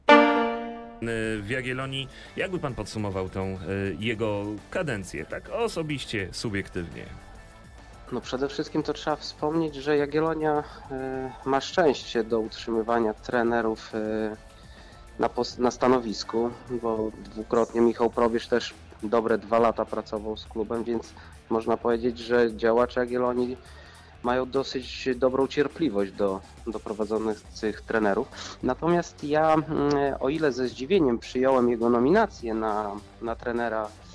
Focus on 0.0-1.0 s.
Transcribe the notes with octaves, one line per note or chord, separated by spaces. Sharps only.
A#3 D4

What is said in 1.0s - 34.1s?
w Jagiellonii. Jakby pan podsumował tą y, jego kadencję, tak osobiście, subiektywnie? No przede wszystkim to trzeba wspomnieć, że Jagiellonia ma szczęście do utrzymywania trenerów na, na stanowisku, bo dwukrotnie Michał Probierz też dobre dwa lata pracował z klubem, więc można powiedzieć, że działacze Jagiellonii mają dosyć dobrą cierpliwość do, do prowadzonych tych trenerów. Natomiast ja, mm, o ile ze zdziwieniem przyjąłem jego nominację na, na trenera